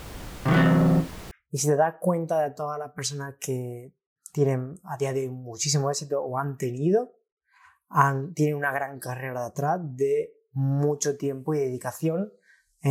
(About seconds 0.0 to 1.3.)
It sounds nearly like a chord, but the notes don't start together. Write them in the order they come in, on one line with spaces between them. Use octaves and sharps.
C3 D#3 F#3 E3 C4